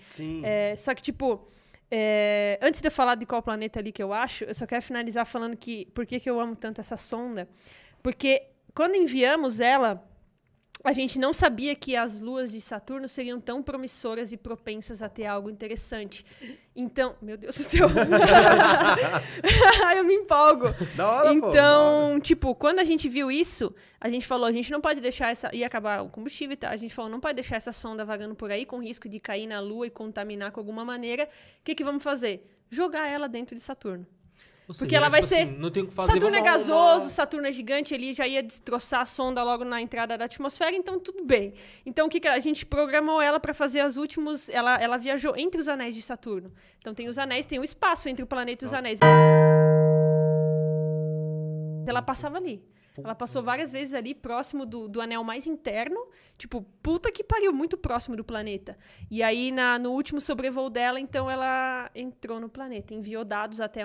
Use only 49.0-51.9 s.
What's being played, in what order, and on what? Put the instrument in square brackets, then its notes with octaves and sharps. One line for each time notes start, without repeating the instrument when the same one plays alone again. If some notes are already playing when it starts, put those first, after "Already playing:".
[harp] D#3 B5 G6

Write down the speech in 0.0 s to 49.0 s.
Sim. É, só que, tipo, é, antes de eu falar de qual planeta ali que eu acho, eu só quero finalizar falando que por que, que eu amo tanto essa sonda. Porque quando enviamos ela, a gente não sabia que as luas de Saturno seriam tão promissoras e propensas a ter algo interessante. Então, meu Deus do céu. Eu me empolgo. Da hora, pô, da Então, tipo, quando a gente viu isso, a gente falou, a gente não pode deixar essa. ia acabar o combustível e tal. A gente falou, não pode deixar essa sonda vagando por aí com risco de cair na Lua e contaminar com alguma maneira. O que, que vamos fazer? Jogar ela dentro de Saturno. Porque ela vai tipo ser. assim, não tem o que fazer. Saturno é gasoso, Saturno é gigante, ele já ia destroçar a sonda logo na entrada da atmosfera, então tudo bem. Então o que, que a gente programou ela para fazer as últimos. Ela, ela viajou entre os anéis de Saturno. Então tem os anéis, tem o espaço entre o planeta e os anéis.